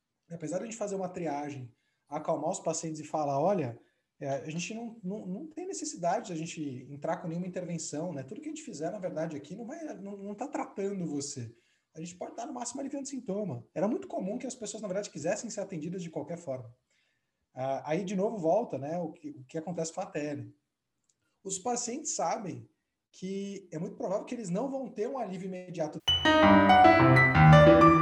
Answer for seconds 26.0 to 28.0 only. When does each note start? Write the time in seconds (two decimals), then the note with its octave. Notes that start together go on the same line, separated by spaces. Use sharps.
26.08 F#7
26.25 D#4
26.43 G2
26.69 F#5
26.84 E4
27.00 C3
27.16 B6
27.35 D#2
27.53 D5
27.67 E3
27.81 D6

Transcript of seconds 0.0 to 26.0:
Apesar de a gente fazer uma triagem, acalmar os pacientes e falar, olha, é, a gente não, não, não tem necessidade de a gente entrar com nenhuma intervenção, né? Tudo que a gente fizer, na verdade, aqui não vai, não, não tá tratando você. A gente pode estar no máximo aliviando sintoma. Era muito comum que as pessoas, na verdade, quisessem ser atendidas de qualquer forma. Ah, aí, de novo, volta, né? O que, o que acontece com a tele. Os pacientes sabem que é muito provável que eles não vão ter um alívio imediato